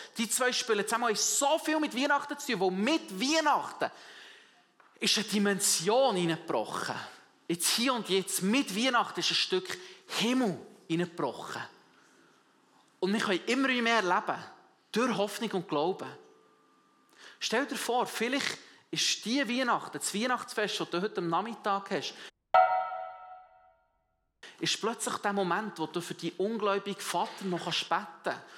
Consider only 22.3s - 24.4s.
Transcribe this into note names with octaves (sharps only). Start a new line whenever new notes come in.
E5 F#5 A#5 E6 F6